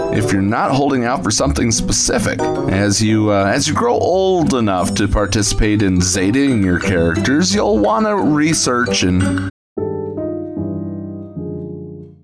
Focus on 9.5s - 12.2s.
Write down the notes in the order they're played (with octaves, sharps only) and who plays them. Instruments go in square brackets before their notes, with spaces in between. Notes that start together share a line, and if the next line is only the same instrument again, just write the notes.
[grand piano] G2 D#3 G#3 G4 A4
D#4 F4
G2 E3 G3
F#2 D3 F3 G#3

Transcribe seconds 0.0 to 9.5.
if you're not holding out for something specific. As you uh, as you grow old enough to participate in zetaing your characters, you'll want to research and